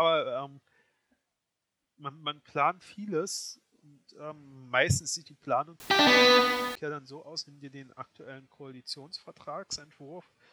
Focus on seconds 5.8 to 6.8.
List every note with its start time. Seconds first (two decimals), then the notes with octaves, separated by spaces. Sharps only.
5.91 G4
5.99 D4
6.07 B3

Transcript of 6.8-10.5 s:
ja dann so aus, nimm dir den aktuellen Koalitionsvertragsentwurf,